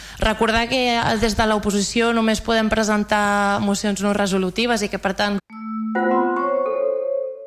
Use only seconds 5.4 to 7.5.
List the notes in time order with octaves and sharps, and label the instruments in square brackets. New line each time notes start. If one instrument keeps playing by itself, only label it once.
[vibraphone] A3 E6
[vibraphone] B3 B5 [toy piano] F4 C5 F#5
[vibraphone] C4 F4 [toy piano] C6
[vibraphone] C5 C#5 [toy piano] C#6
[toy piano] A4